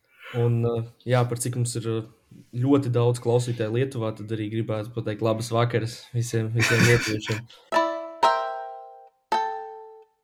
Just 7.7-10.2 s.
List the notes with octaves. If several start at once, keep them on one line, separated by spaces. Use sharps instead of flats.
E4 D5 E5
A#4 C5 E5 G5
A4 G5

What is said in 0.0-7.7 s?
Un, uh, jā, par cik mums ir ļoti daudz klausītāju Lietuvā, tad arī gribētu pateikt labas vakaras visiem, visiem lietuviešiem.